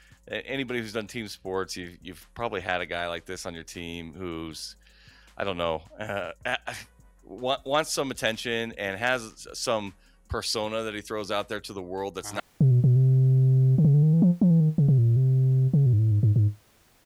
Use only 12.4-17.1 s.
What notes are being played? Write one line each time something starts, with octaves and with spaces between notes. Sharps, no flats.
C3
B2
B2
C3
D3
C#3
D3
D#3
E3
F3
F3
E3
D#3
C#3
C3
A#2
C3
C#3
B2
G#2
A2
G#2
G#2
G#2